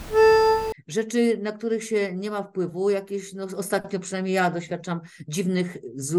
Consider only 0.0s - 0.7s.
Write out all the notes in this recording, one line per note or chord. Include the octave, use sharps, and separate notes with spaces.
A4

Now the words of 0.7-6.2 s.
rzeczy, na których się nie ma wpływu, jakieś, no ostatnio przynajmniej ja doświadczam dziwnych